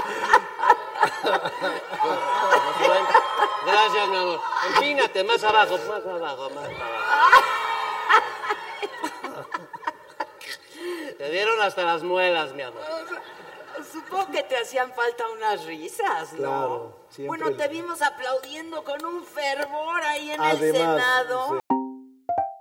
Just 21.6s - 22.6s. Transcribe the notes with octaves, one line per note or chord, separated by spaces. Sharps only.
C4 G4 G5 A#5
F5
E5 G5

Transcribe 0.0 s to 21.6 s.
Gracias, mi amor. Empínate, más abajo, más abajo, más abajo. Te dieron hasta las muelas, mi amor. Supongo que te hacían falta unas risas, ¿no? Claro, siempre Bueno, te vimos aplaudiendo con un fervor ahí en el Senado.